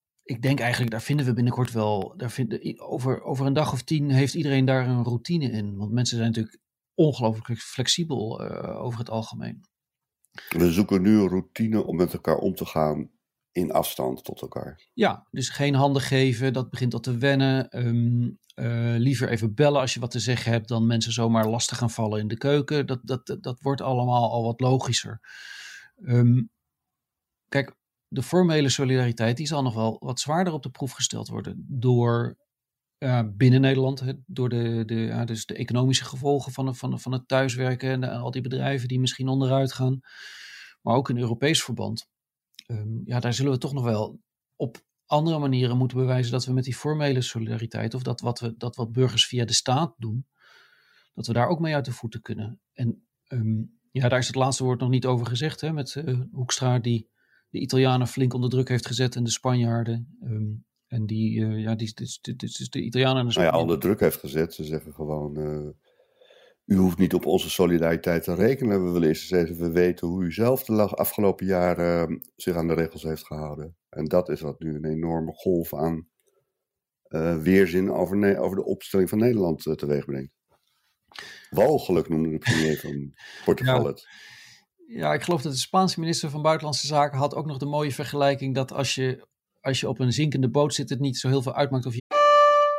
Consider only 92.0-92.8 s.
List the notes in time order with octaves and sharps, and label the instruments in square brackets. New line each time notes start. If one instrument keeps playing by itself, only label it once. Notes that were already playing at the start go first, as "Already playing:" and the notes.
[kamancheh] D5